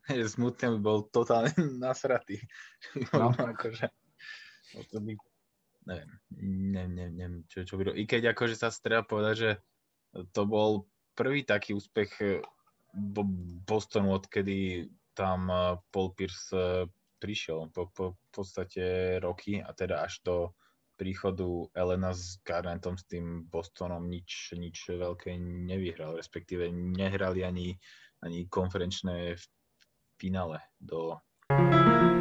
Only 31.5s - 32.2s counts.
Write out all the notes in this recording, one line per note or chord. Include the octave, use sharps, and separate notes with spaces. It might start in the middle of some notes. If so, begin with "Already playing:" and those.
Already playing: C#3
F3
E4
A#3
F3